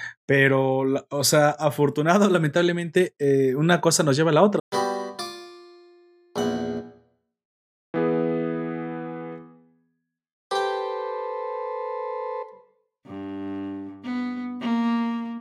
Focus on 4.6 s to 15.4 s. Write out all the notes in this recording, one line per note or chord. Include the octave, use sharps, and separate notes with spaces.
G3 B3 F#4 G4
F4 D6
A#1 E2 F#5
E3 B3 G#4
G4 A4 B4 C5 G5
G2
B3
A#3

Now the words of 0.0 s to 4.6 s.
Pero, o sea, afortunado, lamentablemente, eh, una cosa nos lleva a la otra.